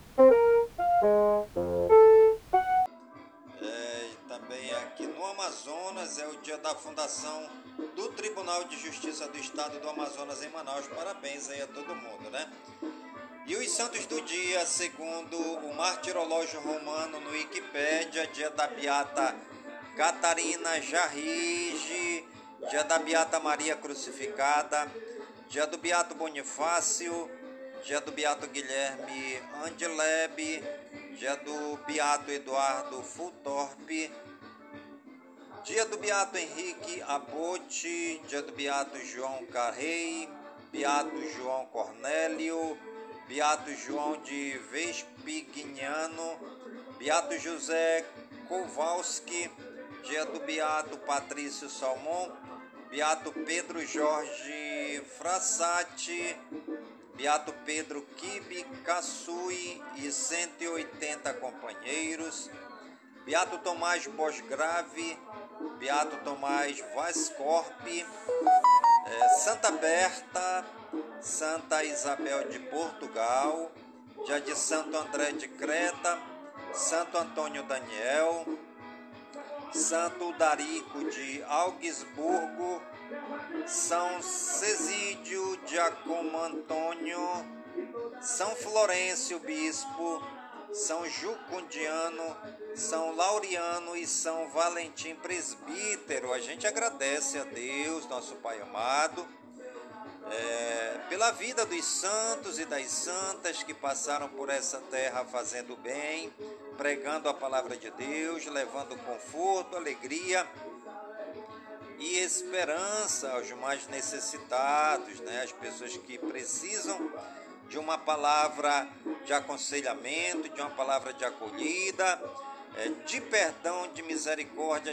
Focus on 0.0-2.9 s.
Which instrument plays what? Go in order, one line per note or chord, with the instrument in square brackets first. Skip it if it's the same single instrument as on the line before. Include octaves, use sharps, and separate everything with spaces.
[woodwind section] C4
A#4
F5
G#3
F2
A4
F#5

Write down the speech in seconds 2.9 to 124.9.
É, também aqui no Amazonas é o dia da fundação do Tribunal de Justiça do Estado do Amazonas em Manaus. Parabéns aí a todo mundo, né? E os santos do dia, segundo o martirológio romano no Wikipédia, dia da Beata Catarina Jarrige, dia da Beata Maria Crucificada, dia do Beato Bonifácio, dia do Beato Guilherme Andelebe, dia do Beato Eduardo Fultorpe, dia do Beato Henrique Abote, dia do Beato João Carrei, Beato João Cornélio, Beato João de Vespignano, Beato José Kowalski, dia do Beato Patrício Salmão, Beato Pedro Jorge Frassati, Beato Pedro Kibe Cassui e 180 companheiros, Beato Tomás Bosgrave, Beato Tomás Vascorpe, é, Santa Berta, Santa Isabel de Portugal, dia de Santo André de Creta, Santo Antônio Daniel, Santo Darico de Augsburgo, São Cesídio Giacomo Antônio, São Florencio Bispo, São Jucundiano, São Laureano e São Valentim Presbítero. A gente agradece a Deus, nosso Pai amado é, pela vida dos santos e das santas que passaram por essa terra fazendo bem, pregando a palavra de Deus, levando conforto, alegria e esperança aos mais necessitados, né? as pessoas que precisam de uma palavra de aconselhamento, de uma palavra de acolhida, é, de perdão, de misericórdia,